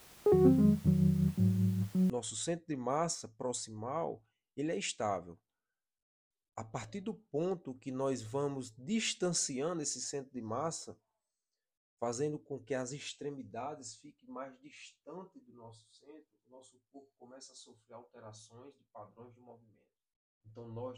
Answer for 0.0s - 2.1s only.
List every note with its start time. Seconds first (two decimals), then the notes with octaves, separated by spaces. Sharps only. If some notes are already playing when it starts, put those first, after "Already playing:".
0.26 G#4
0.32 F2 D#3 F#3 F#4
0.45 C4
0.58 G#3
0.85 F2 D#3 F#3
1.38 G#2 F#3
1.95 F#3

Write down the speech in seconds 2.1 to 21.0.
nosso centro de massa proximal ele é estável. A partir do ponto que nós vamos distanciando esse centro de massa, fazendo com que as extremidades fiquem mais distantes do nosso centro, o nosso corpo começa a sofrer alterações de padrões de movimento. Então nós